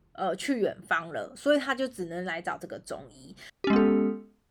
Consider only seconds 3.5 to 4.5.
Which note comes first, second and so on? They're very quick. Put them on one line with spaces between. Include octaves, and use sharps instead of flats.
G4 C#4 G#3 B3 A4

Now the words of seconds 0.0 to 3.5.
呃，去远方了，所以他就只能来找这个中医。